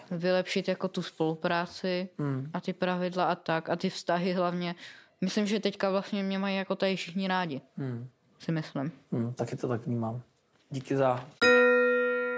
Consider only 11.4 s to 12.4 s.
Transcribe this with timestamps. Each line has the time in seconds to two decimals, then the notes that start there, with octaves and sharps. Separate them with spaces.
11.42 B3 F6 A#6 D#7